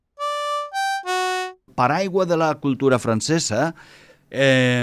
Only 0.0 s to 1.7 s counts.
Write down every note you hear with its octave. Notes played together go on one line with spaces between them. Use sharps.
D5
G5
F#4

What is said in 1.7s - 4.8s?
paraigua de la cultura francesa, eh,